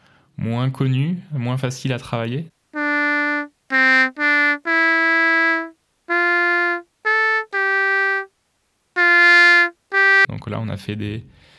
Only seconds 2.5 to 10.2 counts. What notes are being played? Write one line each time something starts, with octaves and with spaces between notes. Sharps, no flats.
D4
C4
D4
E4
F4
A4
G4
F4
G4